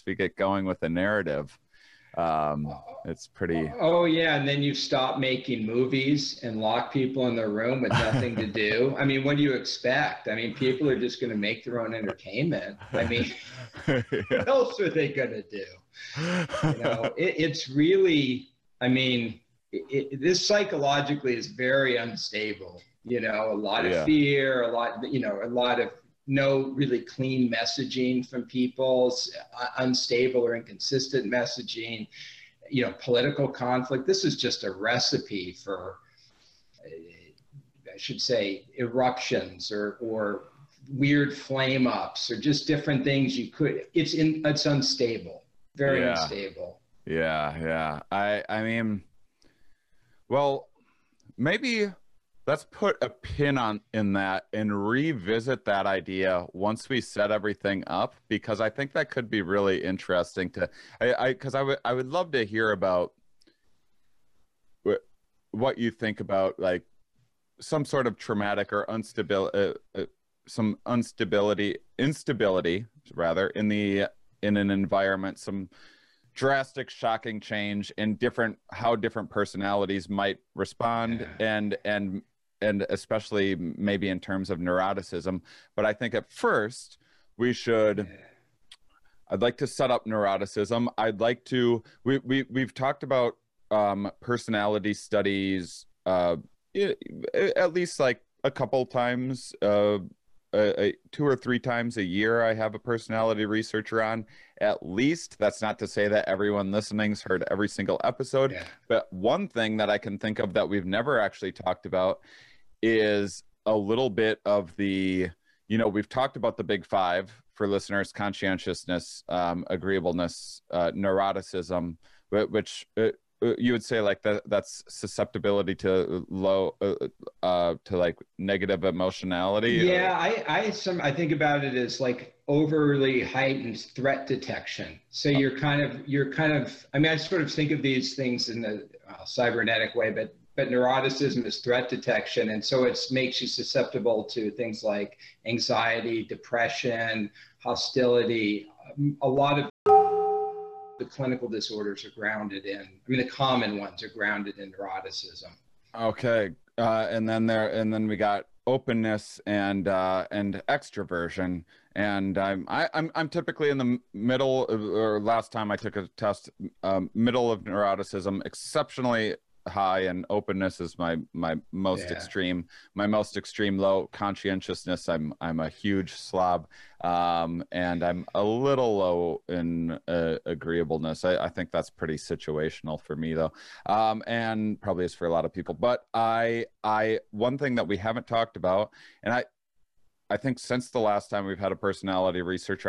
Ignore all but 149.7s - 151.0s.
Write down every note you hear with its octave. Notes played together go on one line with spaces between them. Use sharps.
G#4 G5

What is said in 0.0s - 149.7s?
we get going with a narrative, um, it's pretty. Oh yeah, and then you stop making movies and lock people in their room with nothing to do. I mean, what do you expect? I mean, people are just going to make their own entertainment. I mean, yeah. what else are they going to do? You know, it, it's really. I mean, it, it, this psychologically is very unstable. You know, a lot of yeah. fear, a lot. You know, a lot of no really clean messaging from people, unstable or inconsistent messaging, you know, political conflict. This is just a recipe for, uh, I should say, eruptions or or weird flame ups or just different things you could. It's in. It's unstable. Very yeah. unstable. Yeah, yeah. I I mean, well, maybe let's put a pin on in that and revisit that idea once we set everything up because I think that could be really interesting to I because I, I would I would love to hear about what you think about like some sort of traumatic or unstability uh, uh, some instability instability rather in the in an environment some drastic shocking change in different how different personalities might respond yeah. and and and especially maybe in terms of neuroticism. But I think at first we should. I'd like to set up neuroticism. I'd like to. We we we've talked about um, personality studies uh, at least like a couple times. Uh, a, a, two or three times a year I have a personality researcher on at least. That's not to say that everyone listening's heard every single episode, yeah. but one thing that I can think of that we've never actually talked about is a little bit of the you know we've talked about the big five for listeners conscientiousness um, agreeableness uh, neuroticism which uh, uh, you would say like that that's susceptibility to low uh, uh, to like negative emotionality yeah or? i i some i think about it as like overly heightened threat detection so you're kind of you're kind of i mean i sort of think of these things in the uh, cybernetic way but but neuroticism is threat detection and so it makes you susceptible to things like anxiety depression hostility. A lot of